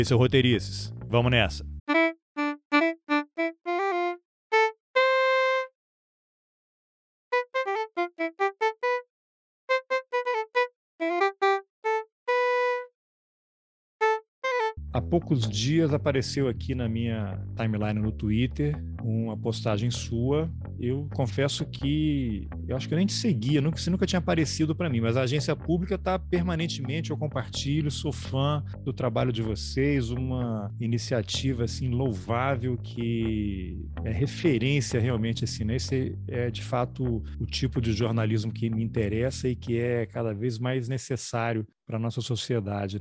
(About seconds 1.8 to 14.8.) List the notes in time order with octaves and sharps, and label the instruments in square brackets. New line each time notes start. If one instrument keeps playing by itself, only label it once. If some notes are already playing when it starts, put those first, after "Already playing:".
[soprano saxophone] D4
E4
D4
D4
E4
D4
E4
F4
G4
F4
A4
C5
B4
C5
G4
A4
F4
E4
G4
A4
B4
C5
C5
B4
B4
A4
B4
E4
F4
G4
G4
A4
B4
A4
C5
B4
A4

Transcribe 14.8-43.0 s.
Há poucos dias apareceu aqui na minha timeline no Twitter uma postagem sua eu confesso que eu acho que eu nem te seguia, nunca, você nunca tinha aparecido para mim, mas a agência pública está permanentemente, eu compartilho, sou fã do trabalho de vocês, uma iniciativa assim louvável que é referência realmente assim, né? Esse é de fato o tipo de jornalismo que me interessa e que é cada vez mais necessário para a nossa sociedade,